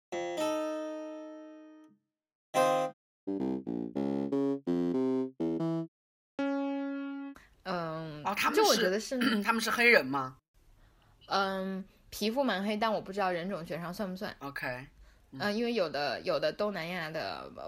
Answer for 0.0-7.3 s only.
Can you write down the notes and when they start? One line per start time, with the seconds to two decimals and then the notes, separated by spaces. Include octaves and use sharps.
0.13 F2
0.37 D#4 A4
2.54 D#3 C4 F4 C5 D#6
3.27 G2
3.39 C2
3.66 A#1
3.95 C#2
4.32 C#3
4.66 F2
4.94 C3
5.40 E2
5.59 E3
6.39 C#4